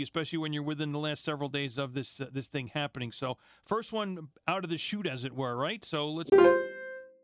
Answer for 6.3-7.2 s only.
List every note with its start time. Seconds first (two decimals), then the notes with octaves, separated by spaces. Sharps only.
6.32 G4
6.38 F4
6.44 C5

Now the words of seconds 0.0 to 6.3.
especially when you're within the last several days of this uh, this thing happening. So, first one out of the chute, as it were, right? So let's,